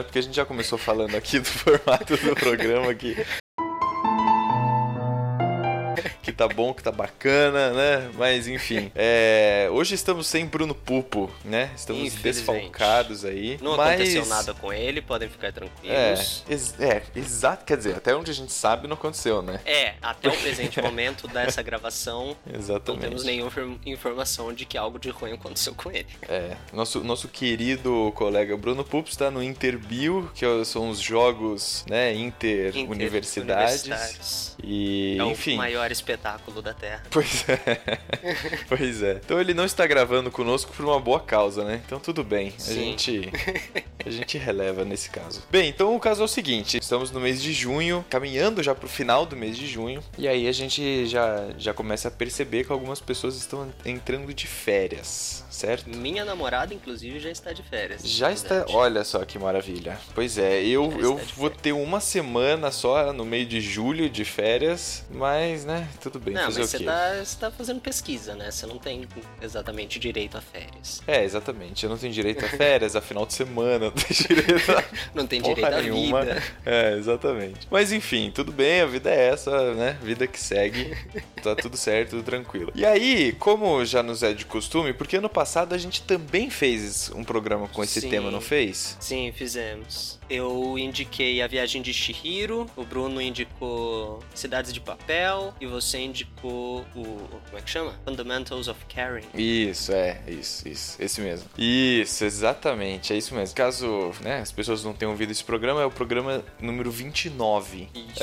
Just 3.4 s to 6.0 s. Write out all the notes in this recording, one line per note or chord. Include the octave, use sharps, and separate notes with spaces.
E4 B5
C6
A3 A5
B5
A5
B2 A5
B2
F3 F5
G5